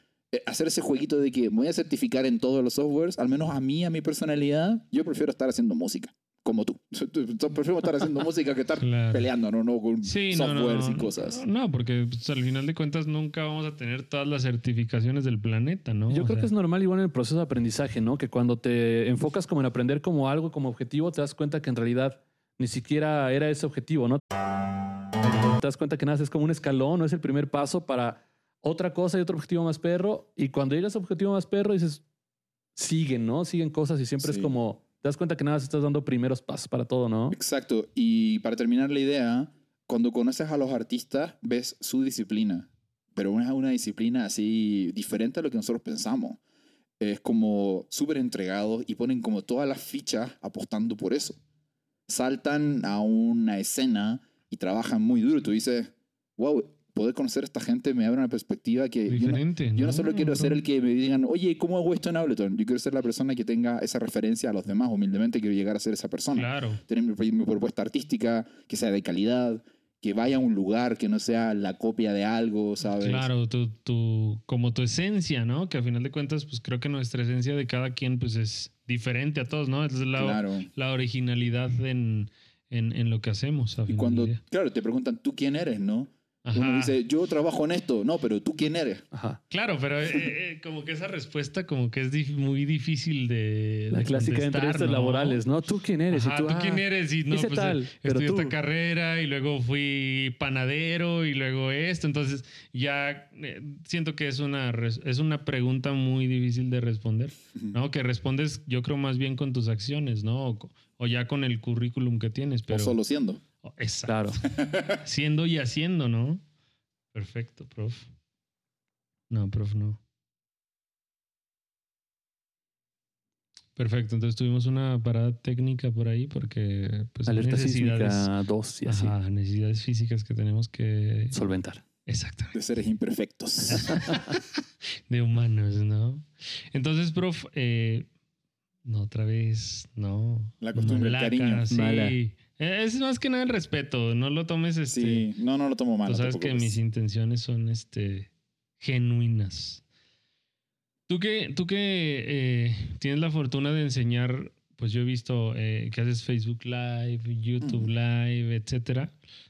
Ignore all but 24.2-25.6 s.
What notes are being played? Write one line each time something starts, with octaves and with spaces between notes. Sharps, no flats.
G2
A2
B2
A2
B2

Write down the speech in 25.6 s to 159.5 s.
Te das cuenta que nada, es como un escalón, no es el primer paso para otra cosa y otro objetivo más perro. Y cuando llegas a objetivo más perro, dices, siguen, ¿no? Siguen cosas y siempre Sí. es como, te das cuenta que nada, estás dando primeros pasos para todo, ¿no? Exacto. Y para terminar la idea, cuando conoces a los artistas, ves su disciplina, pero es una disciplina así diferente a lo que nosotros pensamos. Es como súper entregados y ponen como todas las fichas apostando por eso. Saltan a una escena y trabajan muy duro. Tú dices, wow, poder conocer a esta gente me abre una perspectiva que yo no- Diferente, yo no, ¿no? solo quiero ser el que me digan, oye, ¿cómo hago esto en Ableton? Yo quiero ser la persona que tenga esa referencia a los demás. Humildemente quiero llegar a ser esa persona Claro. tener mi, mi propuesta artística, que sea de calidad, que vaya a un lugar, que no sea la copia de algo, ¿sabes? Claro, tu, tu, como tu esencia, ¿no? Que a final de cuentas, pues creo que nuestra esencia de cada quien, pues es diferente a todos, ¿no? Es la, Claro. la originalidad en, en, en lo que hacemos. A Y cuando, claro, te preguntan, ¿tú quién eres, no? Ajá. Uno dice, yo trabajo en esto. No, pero ¿tú quién eres? Ajá. Claro, pero eh, eh, como que esa respuesta como que es dif- muy difícil de La de clásica de entrevistas ¿no? laborales, ¿no? ¿Tú quién eres? Ajá, y tú, tú, "Ah, quién eres? Y no, hice pues tal, eh, pero estudié tú. esta carrera y luego fui panadero y luego esto. Entonces ya eh, siento que es una, es una pregunta muy difícil de responder, ¿no? Que respondes yo creo más bien con tus acciones, ¿no? O ya con el currículum que tienes, pero... O solo siendo. Exacto. Claro. Siendo y haciendo, ¿no? Perfecto, prof. No, prof, no. Perfecto, entonces tuvimos una parada técnica por ahí porque pues Alerta necesidades, sísmica 2 y así. Ajá, necesidades físicas que tenemos que Solventar. exactamente De seres imperfectos. de humanos, ¿no? Entonces, prof, eh, no otra vez, no. La costumbre, el cariño. sí. Mala. Eh, Es más que nada el respeto, no lo tomes este. sí, no, no lo tomo mal. Tú sabes que mis intenciones son este genuinas. Tú que, tú que eh, tienes la fortuna de enseñar, pues yo he visto eh, que haces Facebook Live, YouTube Live, etcétera.